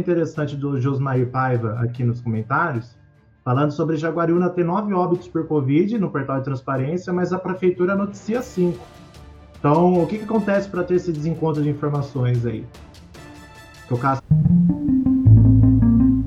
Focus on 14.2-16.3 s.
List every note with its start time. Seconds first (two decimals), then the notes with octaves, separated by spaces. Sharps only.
14.31 D#3
14.45 D#3
14.50 F3
14.69 D4
14.88 C4
15.06 C4
15.25 A1 A2
15.37 A#3
15.45 C4
15.63 C4
15.82 A#3
16.00 C4